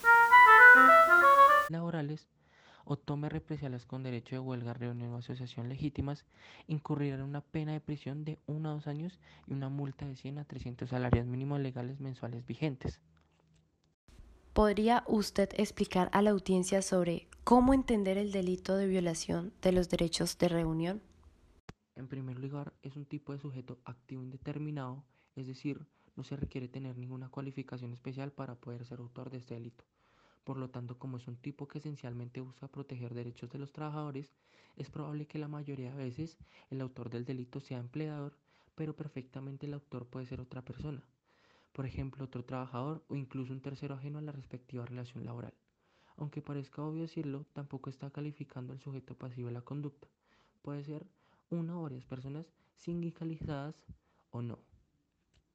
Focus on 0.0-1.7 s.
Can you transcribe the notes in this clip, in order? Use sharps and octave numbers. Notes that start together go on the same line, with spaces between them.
A#4
B5
A4
B4
C4
E5
F4
C#5
C#5
D5